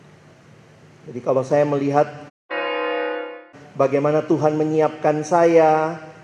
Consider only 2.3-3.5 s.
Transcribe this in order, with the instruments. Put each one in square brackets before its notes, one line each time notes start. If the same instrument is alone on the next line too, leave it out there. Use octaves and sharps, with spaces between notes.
[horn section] F3 C#4 D#4 F4 B4